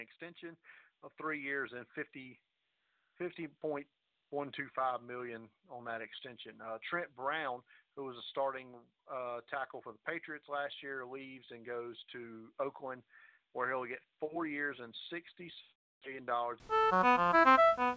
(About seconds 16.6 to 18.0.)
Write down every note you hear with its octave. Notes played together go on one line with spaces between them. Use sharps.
A4
F#3
B3
F3
E4
C4
E5
B3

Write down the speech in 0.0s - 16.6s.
extension of three years and 50, 50.125 million on that extension. Uh, Trent Brown, who was a starting uh, tackle for the Patriots last year, leaves and goes to Oakland, where he'll get four years and sixty million dollars.